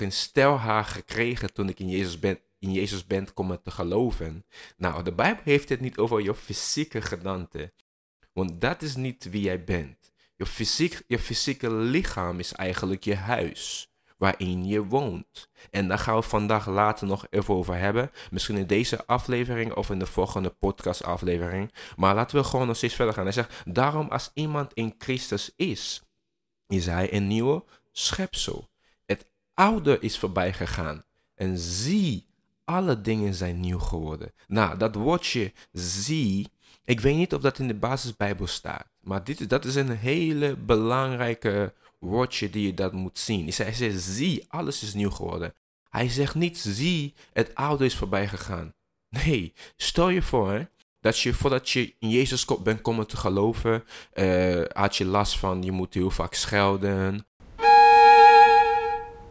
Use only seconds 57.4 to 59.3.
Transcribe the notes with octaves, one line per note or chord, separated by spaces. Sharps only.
A#4 G#5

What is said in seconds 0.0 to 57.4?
een stelhaar gekregen toen ik in Jezus ben, in Jezus bent komen te geloven. Nou, de Bijbel heeft het niet over je fysieke gedaante. Want dat is niet wie jij bent. Je, fysiek, je fysieke lichaam is eigenlijk je huis waarin je woont. En daar gaan we vandaag later nog even over hebben. Misschien in deze aflevering of in de volgende podcastaflevering. Maar laten we gewoon nog steeds verder gaan. Hij zegt, daarom als iemand in Christus is, is hij een nieuwe schepsel. Het oude is voorbij gegaan. En zie, alle dingen zijn nieuw geworden. Nou, dat woordje zie, ik weet niet of dat in de basisbijbel staat. Maar dit, dat is een hele belangrijke woordje die je dat moet zien. Hij zegt, zie, alles is nieuw geworden. Hij zegt niet, zie, het oude is voorbij gegaan. Nee, stel je voor dat je voordat je in Jezus bent komen te geloven, uh, had je last van je moet heel vaak schelden.